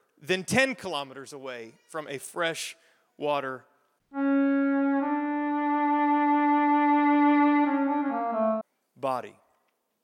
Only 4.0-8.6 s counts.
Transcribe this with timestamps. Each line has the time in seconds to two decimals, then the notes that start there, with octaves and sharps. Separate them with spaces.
4.14 C#4
5.02 D4
7.66 C#4
7.88 D4
8.02 C#4
8.11 A#3
8.33 A3